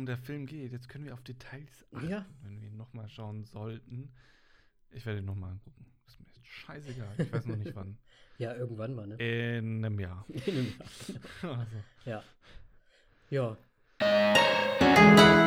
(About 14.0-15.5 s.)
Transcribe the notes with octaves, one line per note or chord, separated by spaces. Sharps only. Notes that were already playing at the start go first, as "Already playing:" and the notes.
G#2 D#5
C5 C#5 A#5
C#4 D4 F#4
D2 E3 G#3 G#4
E4 F#5